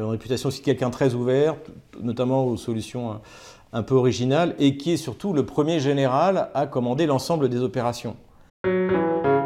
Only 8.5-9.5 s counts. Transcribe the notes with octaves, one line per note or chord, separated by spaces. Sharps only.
F#3
F#3
E3
C#3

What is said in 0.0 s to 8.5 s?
réputation aussi de quelqu'un très ouvert, notamment aux solutions un, peu originales, et qui est surtout le premier général à commander l'ensemble des opérations.